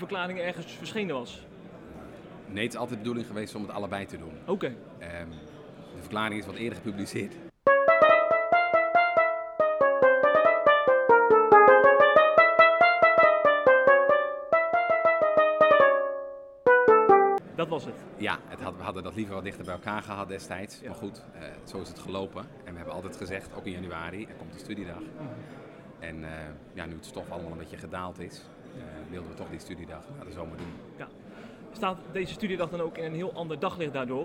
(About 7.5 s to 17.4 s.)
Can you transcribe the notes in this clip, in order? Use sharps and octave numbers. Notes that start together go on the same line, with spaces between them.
C#5
E5
D#5
E5
E5
F5
E5
F5
E5
D#5
C#5
C5
D5
D#5
E5
D5
C5
A#4
A4
G#4
C5
C#5
D5
D#5
E5
E5
F5
E5
E5
D#5
D5
C5
C#5
D5
E5
F5
E5
E5
D#5
D#5
D#5
D5
C#5
B4
A4
G4